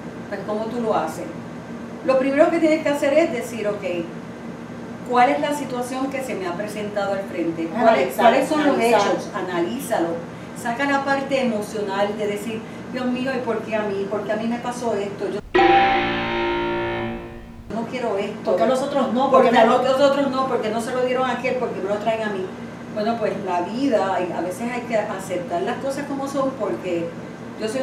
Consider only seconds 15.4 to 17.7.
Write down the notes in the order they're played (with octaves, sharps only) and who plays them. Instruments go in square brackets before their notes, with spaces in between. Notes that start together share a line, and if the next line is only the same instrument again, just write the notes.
[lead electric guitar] A#2 F3 [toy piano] F4 G5